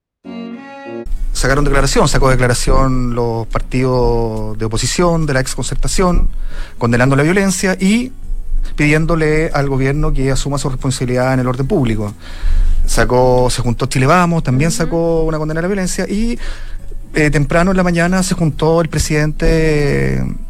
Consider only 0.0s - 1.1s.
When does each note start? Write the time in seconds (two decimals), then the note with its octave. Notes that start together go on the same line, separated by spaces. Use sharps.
0.25 F#2 A#3
0.55 C#4
0.86 A#2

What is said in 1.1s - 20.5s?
sacaron declaración, sacó declaración los partidos de oposición, de la ex concertación, condenando la violencia y pidiéndole al gobierno que asuma su responsabilidad en el orden público. Sacó, se juntó Chile Vamos, también sacó una condena a la violencia y eh, temprano en la mañana se juntó el presidente